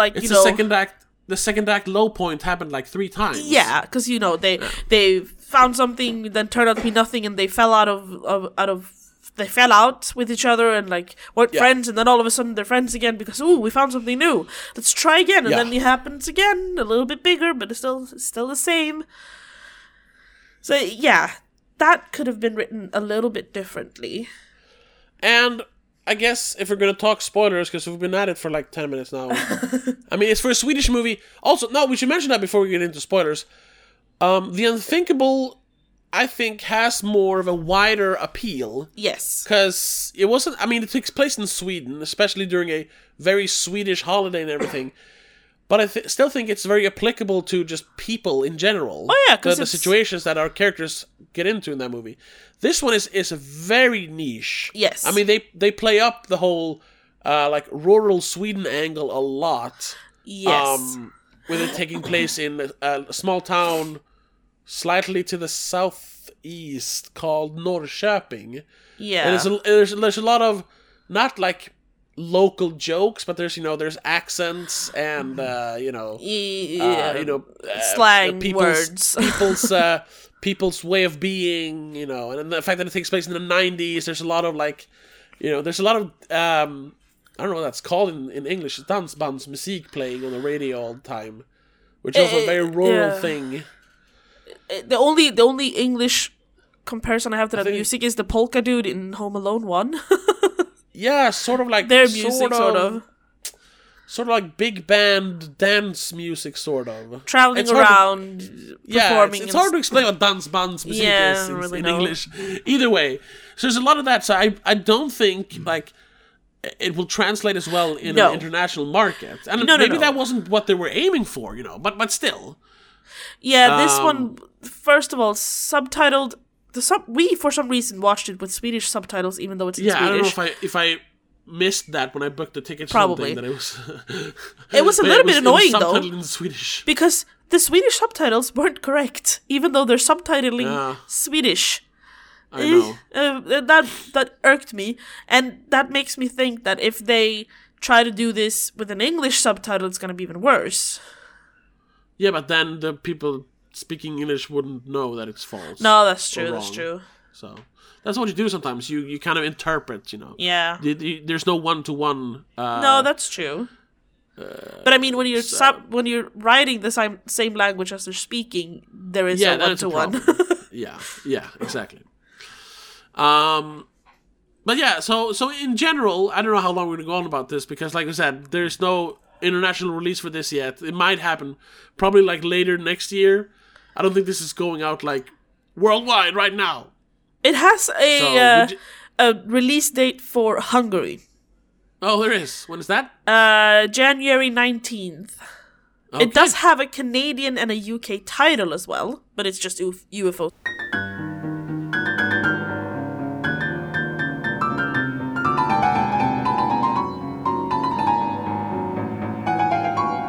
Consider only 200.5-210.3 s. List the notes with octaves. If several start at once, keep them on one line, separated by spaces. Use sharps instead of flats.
A#6
A6
G2 F#6 G#6
D#3
D#3
D#3
G#1 F#6 G#6
G6 A6
G#1 F#6 G#6
G6 A6
D#3 F6 G6
G#1
C#3
C#3
D#2 F#6 G#6
G6 A6
F3
D#2 G6 A6
C#3 G6 A6
E1 G6 A6
D6 E6
C#3
F6 G6
C3 G6 A6
C3
F6
D2 D6 E6
A5 B5
E1 G5 A5
F#5 G#5
E1 G5 A5
G#5
C3 G5 A5
C3 A5 B5
A5 B5
C3 G#5 A#5
A#5 C6
F#2 B5 C#6
C#3
F#2 A#5 C6
C#3 A5 B5
B5
A#5
G#1 A5
G#5 A#5
G#1
G#1
F#2
A1
A1
E3 F#5 G#5
F#5 G#5
A2 F5 G5
F5 G5
A1 B5 C#6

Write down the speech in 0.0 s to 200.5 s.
like, it's you the know- second act. The second act low point happened like three times. yeah, because you know they they found something, then turned out to be nothing, and they fell out of, of out of they fell out with each other and like weren't Yeah. friends, and then all of a sudden they're friends again because oh we found something new. Let's try again, and Yeah. then it happens again, a little bit bigger, but it's still still the same. So yeah, that could have been written a little bit differently. And I guess if we're gonna talk spoilers, because we've been at it for like ten minutes now. I mean, it's for a Swedish movie. Also, no, we should mention that before we get into spoilers. Um, the Unthinkable. I think has more of a wider appeal Yes. because it wasn't. I mean, it takes place in Sweden, especially during a very Swedish holiday and everything. But I th- still think it's very applicable to just people in general. Oh, yeah, the, 'cause the it's- situations that our characters get into in that movie. This one is is very niche. Yes. I mean they they play up the whole uh, like rural Sweden angle a lot. Yes. Um, with it taking place in a, a small town slightly to the southeast called Norrköping. yeah. And there's a, there's there's a lot of not like local jokes, but there's you know there's accents and uh, you know yeah. uh, you know uh, Slang people's, words. people's uh, people's way of being, you know, and the fact that it takes place in the '90s. There's a lot of like, you know, there's a lot of um, I don't know what that's called in, in English. Dance dansbands music playing on the radio all the time, which is also a very Eh, rural yeah. thing. the only the only English comparison I have to that music is the polka dude in Home Alone one. Yeah, sort of like Their music, sort of, sort of like big band dance music, sort of traveling It's hard to- around, Yeah, performing. it's, it's hard to explain what dance bands music Yeah, is in, really in know. English. Either way, so there's a lot of that. So I I don't think like it will translate as well in No. an international market, and No, no, maybe no. that wasn't what they were aiming for, you know. But but still, Yeah, this Um, one first of all subtitled. We for some reason watched it with Swedish subtitles, even though it's in yeah, I don't know if I if I missed that when I booked the tickets. Probably. that it was. It was a little it bit annoying though, in Swedish. because the Swedish subtitles weren't correct, even though they're subtitling Yeah. Swedish. I know. Uh, that that irked me, and that makes me think that if they try to do this with an English subtitle, it's gonna be even worse. Yeah, but then the people speaking English wouldn't know that it's false. No, that's true. That's true. So that's what you do sometimes. You you kind of interpret, you know. Yeah. You- you- there's no one to one. No, that's true. but I mean, when you're so- sub- when you're writing the same same language as they're speaking, there is Yeah, a one to one. yeah, yeah, exactly. Um, but yeah, so so in general, I don't know how long we're gonna go on about this because, like I said, there's no international release for this yet. It might happen probably like later next year. I don't think this is going out like worldwide right now. It has a So, uh, a release date for Hungary, Oh, there is. When is that? uh, January nineteenth. Okay. It does have a Canadian and a UK title as well, but it's just UF- UFO